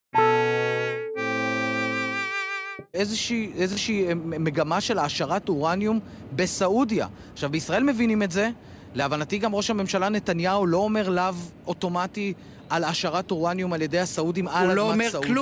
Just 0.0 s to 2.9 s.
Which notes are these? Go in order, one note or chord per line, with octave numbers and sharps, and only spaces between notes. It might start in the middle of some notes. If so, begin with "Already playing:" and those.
B2 C#4 A4 A5
A2 C4 G4